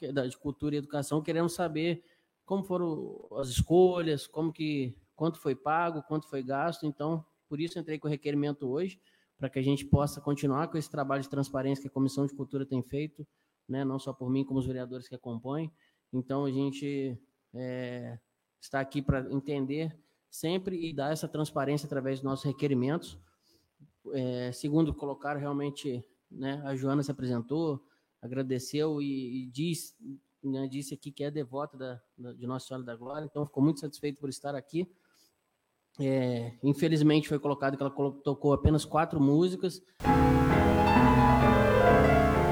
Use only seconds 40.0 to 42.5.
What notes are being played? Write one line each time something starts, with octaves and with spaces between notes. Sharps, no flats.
D2 C3 E3 G#5
F2 E3 G#3
G#5
A5
C2 B2 A3 B5
B5
G#5
E5
A2 G#3 D5
C5
D5
B4
C5
F5
D2 C3 G#3 E5
E5
F5
D3 F3 G#3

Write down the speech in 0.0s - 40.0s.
de Cultura e Educação, querendo saber como foram as escolhas, como que, quanto foi pago, quanto foi gasto. Então, por isso entrei com o requerimento hoje, para que a gente possa continuar com esse trabalho de transparência que a Comissão de Cultura tem feito, né, não só por mim, como os vereadores que acompanham. Então, a gente é, está aqui para entender sempre e dar essa transparência através dos nossos requerimentos. É, segundo, colocar realmente né? A Joana se apresentou, agradeceu e, e diz, né, disse aqui que é devota da, da, de Nossa Senhora da Glória, então ficou muito satisfeito por estar aqui. É, infelizmente foi colocado que ela tocou apenas quatro músicas,